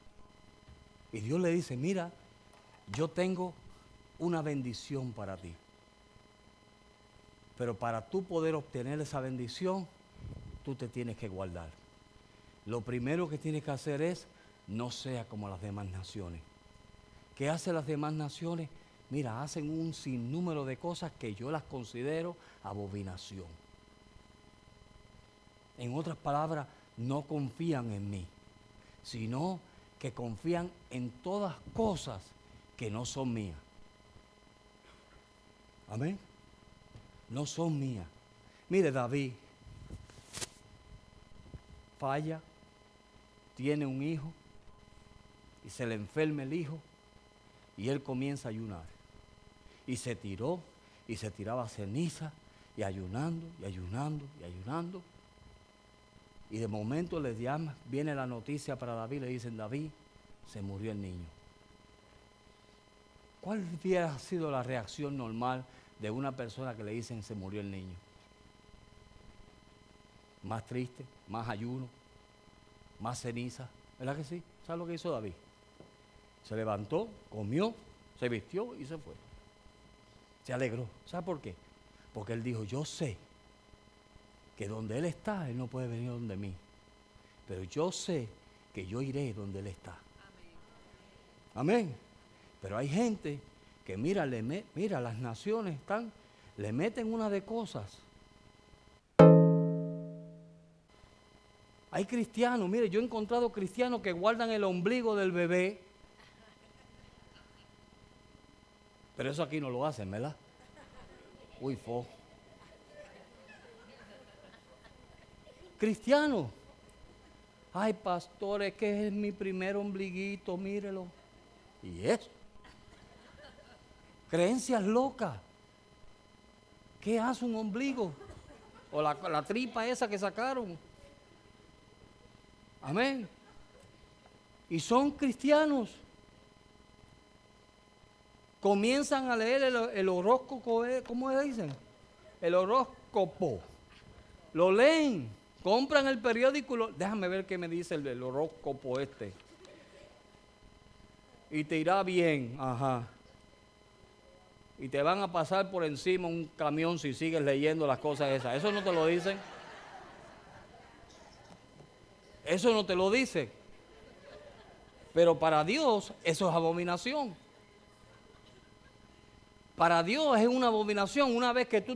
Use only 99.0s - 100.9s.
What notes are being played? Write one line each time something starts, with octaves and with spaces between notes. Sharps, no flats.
E3 C#4 A4 C5 D#5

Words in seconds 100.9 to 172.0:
Hay cristianos, mire, yo he encontrado cristianos que guardan el ombligo del bebé. Pero eso aquí no lo hacen, ¿verdad? Uy, fo. Cristiano. Ay, pastores, que es mi primer ombliguito, mírelo. Y eso. Creencias locas. ¿Qué hace un ombligo? O la, la tripa esa que sacaron. Amén. Y son cristianos. Comienzan a leer el, el horóscopo, eh, ¿cómo le dicen? El horóscopo. Lo leen. Compran el periódico, déjame ver qué me dice el, el horóscopo este. Y te irá bien, ajá. Y te van a pasar por encima un camión si sigues leyendo las cosas esas. Eso no te lo dicen. Eso no te lo dice. Pero para Dios eso es abominación. Para Dios es una abominación una vez que tú